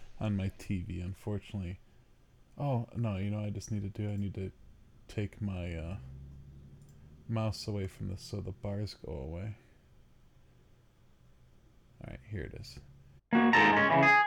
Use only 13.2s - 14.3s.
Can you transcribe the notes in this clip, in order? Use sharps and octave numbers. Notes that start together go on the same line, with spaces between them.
A#3 F#4
G#2 D#3 A#3 A4 A5 A#5
G#3 C#4
C#3 E3
G#4